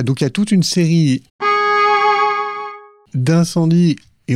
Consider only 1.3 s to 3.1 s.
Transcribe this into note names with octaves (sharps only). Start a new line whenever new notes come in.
G#4 C#6